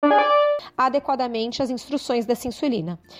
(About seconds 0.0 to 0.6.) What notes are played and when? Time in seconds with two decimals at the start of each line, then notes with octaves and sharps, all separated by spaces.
0.03 D4
0.11 G#4
0.18 D5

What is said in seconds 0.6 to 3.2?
adequadamente às instruções dessa insulina.